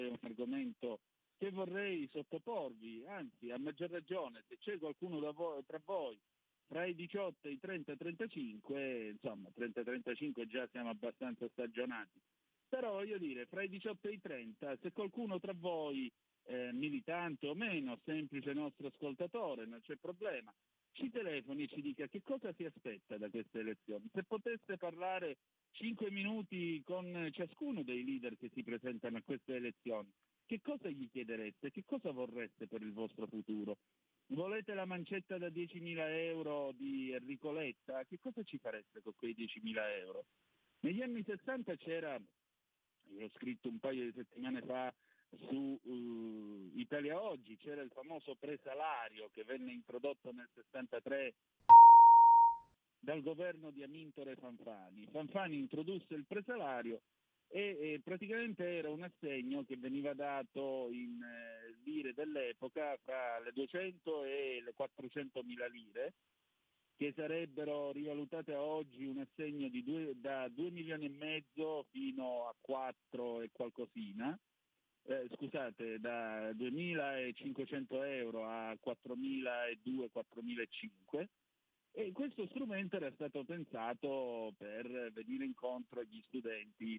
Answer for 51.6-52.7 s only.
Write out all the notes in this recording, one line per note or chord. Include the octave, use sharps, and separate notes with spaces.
A#5